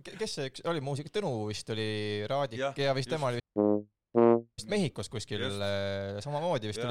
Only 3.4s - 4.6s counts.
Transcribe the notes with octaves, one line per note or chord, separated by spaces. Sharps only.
G#2
A#2